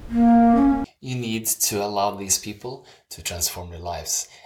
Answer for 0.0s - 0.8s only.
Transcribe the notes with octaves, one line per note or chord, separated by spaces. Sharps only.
A#3
C#4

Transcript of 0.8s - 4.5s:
you need to allow these people to transform their lives.